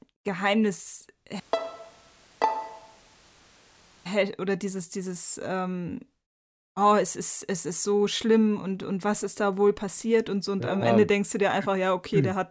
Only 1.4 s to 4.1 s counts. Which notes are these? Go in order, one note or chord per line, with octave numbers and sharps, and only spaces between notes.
E5
E5 A5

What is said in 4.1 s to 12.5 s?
oder dieses, dieses, ähm, oh, es ist, es ist so schlimm und, und was ist da wohl passiert und so. Und ja. am Ende denkst du dir einfach, ja, okay, hm. der hat